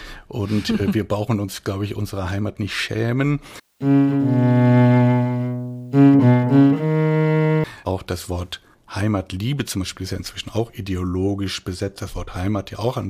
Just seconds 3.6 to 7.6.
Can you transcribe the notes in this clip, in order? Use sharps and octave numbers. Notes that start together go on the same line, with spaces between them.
C#3
B2
C#3
B2
C#3
D#3